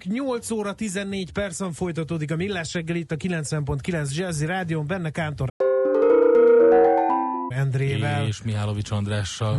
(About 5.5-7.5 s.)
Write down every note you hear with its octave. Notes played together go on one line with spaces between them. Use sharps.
G4 C5
D4
A4
A#4
E4 B4
B4
B3 A#4
A#4
E4 C#5
F#5
E4 G5
A5
C4 B5
F4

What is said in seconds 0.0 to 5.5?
8 óra 14 percen folytatódik a Millás reggel itt a 90.9 Jazzy Rádión, benne Kántor